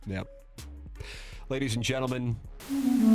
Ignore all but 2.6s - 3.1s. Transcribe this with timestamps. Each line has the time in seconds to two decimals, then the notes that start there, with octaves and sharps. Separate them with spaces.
2.69 C#4
2.82 B3
2.98 A3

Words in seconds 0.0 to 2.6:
Yep. Ladies and gentlemen,